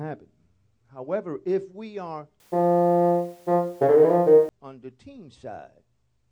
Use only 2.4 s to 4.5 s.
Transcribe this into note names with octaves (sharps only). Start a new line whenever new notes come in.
F3
F3
C#3
D3
D#3
E3
F3
D#3